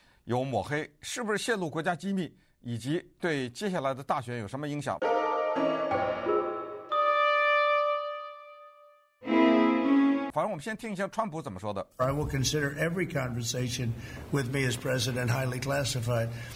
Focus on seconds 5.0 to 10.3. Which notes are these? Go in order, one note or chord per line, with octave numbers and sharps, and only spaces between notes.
D#4 A4 A#4 C5 D#5 F5 D6
E3 C#4 E4
A#1 C5 C#5 G5
F4 G#4 A#4
D5 D#6
A#3 C4 E4 G#4
C#4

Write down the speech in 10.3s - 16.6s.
反正我们先听一下川普怎么说的。I will consider every conversation with me as president highly classified.